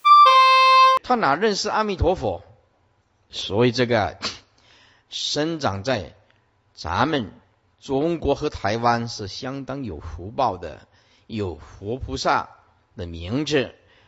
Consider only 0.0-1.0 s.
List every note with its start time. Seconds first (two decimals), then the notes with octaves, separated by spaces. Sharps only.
0.05 D6
0.26 C5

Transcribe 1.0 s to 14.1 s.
他哪认识阿弥陀佛？所以这个生长在咱们中国和台湾是相当有福报的，有佛菩萨的名字。